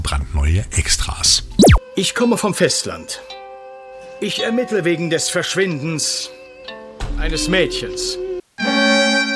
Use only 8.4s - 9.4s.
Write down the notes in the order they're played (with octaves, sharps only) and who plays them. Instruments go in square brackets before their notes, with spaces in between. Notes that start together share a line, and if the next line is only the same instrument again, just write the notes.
[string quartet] A3 C#4 [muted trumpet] G5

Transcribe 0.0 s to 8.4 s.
brandneue Extras. Ich komme vom Festland. Ich ermittle wegen des Verschwindens eines Mädchens.